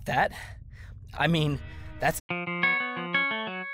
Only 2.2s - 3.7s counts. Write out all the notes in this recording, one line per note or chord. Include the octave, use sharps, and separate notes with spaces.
F3
F3
B3 C#5
B3
F3
C#4 C#5
A3
F#3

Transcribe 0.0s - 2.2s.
that. I mean, that's